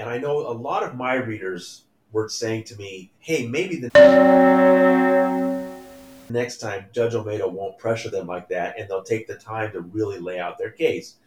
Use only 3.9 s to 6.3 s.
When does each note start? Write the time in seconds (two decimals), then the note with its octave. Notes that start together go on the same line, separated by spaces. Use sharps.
3.95 F#3 C4 D5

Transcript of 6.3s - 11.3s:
next time Judge Olmedo won't pressure them like that and they'll take the time to really lay out their case.